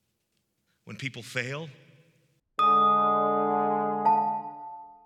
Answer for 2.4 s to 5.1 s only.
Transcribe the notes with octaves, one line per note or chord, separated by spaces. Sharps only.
D3 G#3 D#6
F5 A5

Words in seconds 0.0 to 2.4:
When people fail,